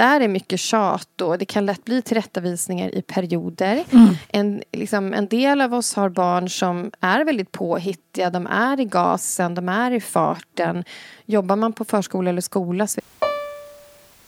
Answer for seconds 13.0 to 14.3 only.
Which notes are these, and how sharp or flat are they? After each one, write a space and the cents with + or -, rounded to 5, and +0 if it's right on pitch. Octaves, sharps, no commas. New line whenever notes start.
D5 -15